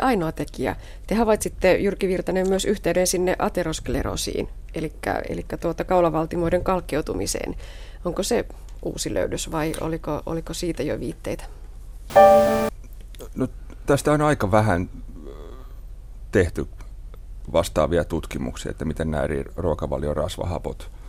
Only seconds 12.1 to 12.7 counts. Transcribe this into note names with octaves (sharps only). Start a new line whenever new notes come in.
A3 D5 G5
A3
A3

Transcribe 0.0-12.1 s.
ainoa tekijä. Te havaitsitte, Jyrki Virtanen, myös yhteyden sinne aterosklerosiin, eli, eli tuota kaulavaltimoiden kalkkeutumiseen. Onko se uusi löydös vai oliko, oliko siitä jo viitteitä?